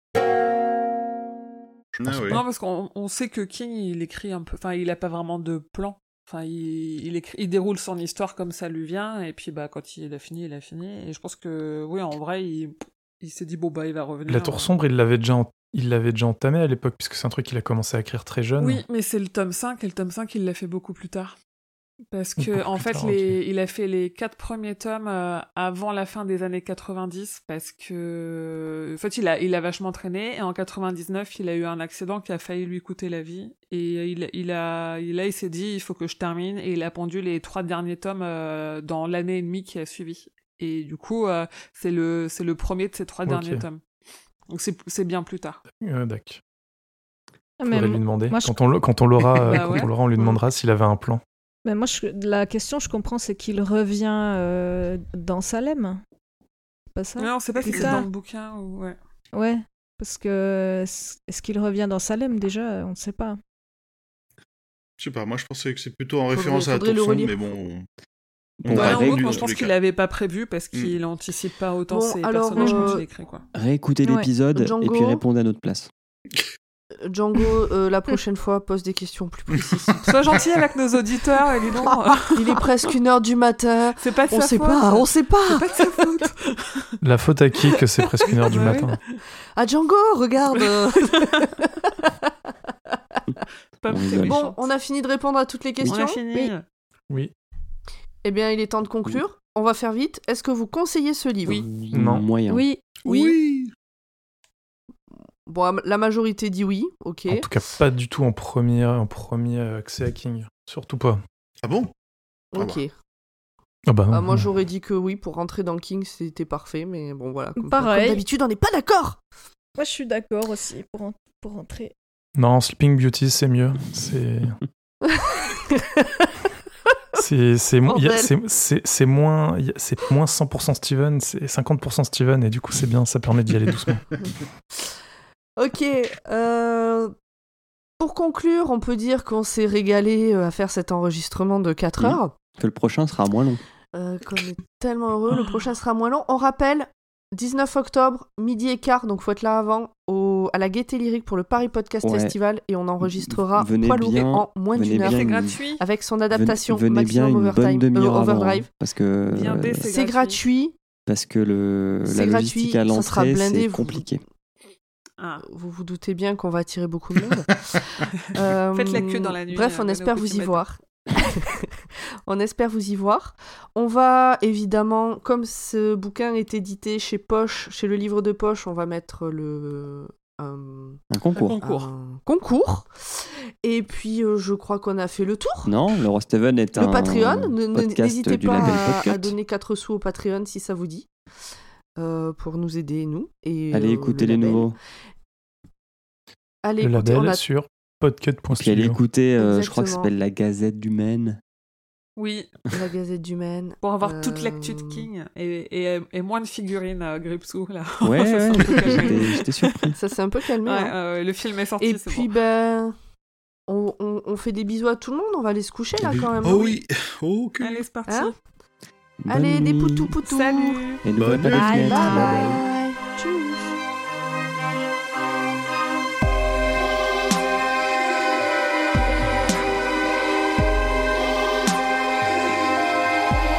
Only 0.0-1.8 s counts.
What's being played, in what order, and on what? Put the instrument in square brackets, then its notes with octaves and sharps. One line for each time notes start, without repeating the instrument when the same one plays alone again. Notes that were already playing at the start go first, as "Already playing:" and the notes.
[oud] A#3 C4 F#4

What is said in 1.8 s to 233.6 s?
je pense Ah oui. pas. Non, parce qu'on on sait que King, il écrit un peu. Enfin, il a pas vraiment de plan. Enfin, il, il, écrit, il déroule son histoire comme ça lui vient, et puis bah, quand il a fini, il a fini. Et je pense que, oui, en vrai, il, il s'est dit, bon, bah, il va revenir. La Tour Sombre, il l'avait déjà, en- il l'avait déjà entamé à l'époque, puisque c'est un truc qu'il a commencé à écrire très jeune. Oui, mais c'est le tome 5, et le tome 5, il l'a fait beaucoup plus tard. Parce que, en fait, tard, les, il a fait les quatre premiers tomes euh, avant la fin des années 90, parce que, en fait, il a, il a vachement traîné, et en 99, il a eu un accident qui a failli lui coûter la vie, et il, il a, il, là, il s'est dit, il faut que je termine, et il a pondu les trois derniers tomes euh, dans l'année et demie qui a suivi. Et du coup, euh, c'est le, c'est le premier de ces trois derniers tomes. Donc c'est, c'est bien plus tard. D'accord. Ah, mais Faudrait lui demander. moi, je- Quand on, le- quand on l'aura, Bah quand ouais. on lui demandera s'il avait un plan. Mais moi, je- la question, je comprends, c'est qu'il revient euh, dans Salem. C'est Pas ça? Non, on sait pas si C'est c'est dans le bouquin ou, ouais. Ouais, parce que est-ce qu'il revient dans Salem déjà? On ne sait pas. Je sais pas, moi je pensais que c'est plutôt en référence à faudrait sombre, relire. mais bon. Bon, on bah, Ouais, en gros, moi, je pense qu'il cas. avait pas prévu parce qu'il anticipe pas autant Bon, ses alors, personnages euh, quand il écrit, quoi. Réécoutez Ouais. l'épisode et puis répondez à notre place. Django, euh, la prochaine fois, pose des questions plus précises. Sois gentil avec nos auditeurs, et. Il est presque une heure du matin. C'est pas de On sa sait faute. pas, on sait pas. C'est pas de sa faute. La faute à qui que c'est presque une heure du Bah matin Ah Django, regarde. Pas On bon, on a fini de répondre à toutes les On questions. a fini. Oui. Oui. Eh bien, il est temps de conclure. On va faire vite. Est-ce que vous conseillez ce livre Oui. Non. Moyen. Oui, Oui. Bon, la majorité dit oui. Ok. En tout cas, pas du tout en premier, en premier accès à King. Surtout pas. Ah bon? Ok. Ah bah, Ah, moi, j'aurais dit que oui pour rentrer dans King, c'était parfait, mais bon voilà. Comme, Pareil. comme d'habitude, on n'est pas d'accord. moi je suis d'accord aussi pour, en- pour rentrer. Non, Sleeping Beauty, c'est mieux. C'est. C'est moins c'est moins 100% Steven, c'est 50% Steven et du coup c'est bien, ça permet d'y aller doucement. Ok. euh, Pour conclure, on peut dire qu'on s'est régalé euh, à faire cet enregistrement de 4 Oui. heures. Que le prochain sera moins long. Euh, qu'on est tellement heureux. Le prochain sera moins long. On rappelle, 19 octobre, midi et quart, donc faut être là avant, au, à la Gaieté Lyrique pour le Paris Podcast Ouais. Festival et on enregistrera Venez poids bien, en moins venez d'une heure bien. C'est gratuit. avec son Venez- adaptation venez bien Maximum une bonne demi-heure euh, avant, Overdrive. hein, parce que Bien euh, c'est gratuit. parce que le C'est la gratuit, logistique à ça sera l'entrée blindé, c'est vous- compliqué. Ah. Vous vous doutez bien qu'on va attirer beaucoup de monde. Euh, Faites la queue dans la nuit, Bref, euh, on venez espère vous y matin. voir. on espère vous y voir. On va évidemment, comme ce bouquin est édité chez Poche, chez le livre de Poche, on va mettre le un, Un concours. Un concours. un concours. Et puis, euh, je crois qu'on a fait le tour. Non, le roi Steven est un le Patreon, n'hésitez pas à, donner 4 sous au Patreon si ça vous dit. euh, pour nous aider, nous. Et, Allez euh, écouter le les nouveaux. Allez, Le écoutez, label a sur Puis allez podcut.studio. écouter, euh, je crois que ça s'appelle la Gazette du Maine. Oui, la Gazette du Maine. pour avoir toute Euh, l'actu de King et, et, et moins de figurines à Gripsou, là. Ouais, j'étais surpris. Ça s'est un peu calmé. Ouais, hein. euh, le film est sorti, Et c'est puis, bon. ben, on, on- on fait des bisous à tout le monde. On va aller se coucher là quand même. Oh oui. Ok. Allez, c'est parti. Hein Allez, des poutous poutous. Salut Et nuit. Bye bye. Bye bye.